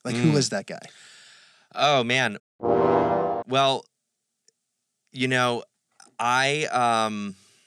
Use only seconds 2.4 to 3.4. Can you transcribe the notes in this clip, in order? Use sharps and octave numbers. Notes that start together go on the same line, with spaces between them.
E2 G2 A#2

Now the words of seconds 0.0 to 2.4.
Like, mm. who was that guy? Oh man.